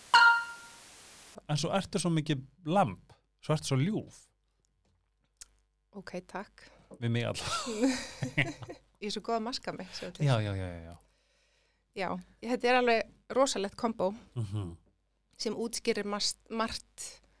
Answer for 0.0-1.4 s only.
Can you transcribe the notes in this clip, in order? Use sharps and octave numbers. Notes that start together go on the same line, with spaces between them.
A#5 F6